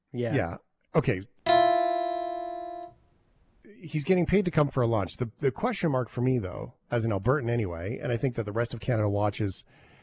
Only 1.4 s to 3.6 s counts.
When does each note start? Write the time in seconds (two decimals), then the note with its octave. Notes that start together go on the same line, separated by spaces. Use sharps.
1.47 E4 F4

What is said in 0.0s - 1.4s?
Yeah. Yeah. Okay.